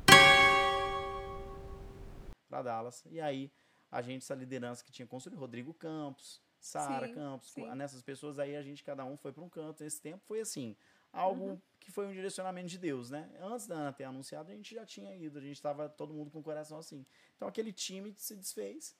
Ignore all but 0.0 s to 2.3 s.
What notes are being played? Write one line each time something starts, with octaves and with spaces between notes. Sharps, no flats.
G4 C#5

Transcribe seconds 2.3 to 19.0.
para Dallas. E aí a gente, essa liderança que tinha construído, Rodrigo Campos, Sara Campos, sim. nessas pessoas aí a gente cada um foi para um canto. Esse tempo foi assim, algo uhum. que foi um direcionamento de Deus, né? Antes da Ana ter anunciado, a gente já tinha ido, a gente estava todo mundo com o coração assim. Então aquele time se desfez.